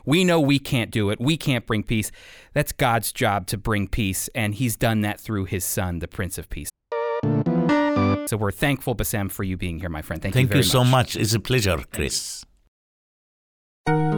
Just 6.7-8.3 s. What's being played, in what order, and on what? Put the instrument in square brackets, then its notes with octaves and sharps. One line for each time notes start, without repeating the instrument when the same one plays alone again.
[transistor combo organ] A#4 D5
A#2 D3 A3
E3 F3 B3
[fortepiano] D4 [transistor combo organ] A#5
[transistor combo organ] G2 B3 D6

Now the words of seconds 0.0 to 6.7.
We know we can't do it, we can't bring peace. That's God's job to bring peace. And He's done that through His Son, the Prince of Peace.